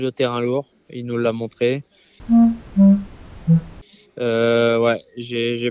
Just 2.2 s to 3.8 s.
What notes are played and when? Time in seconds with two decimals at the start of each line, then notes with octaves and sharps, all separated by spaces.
2.30 A#3
2.77 G3
3.47 E3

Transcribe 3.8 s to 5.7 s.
Euh, ouais, j'ai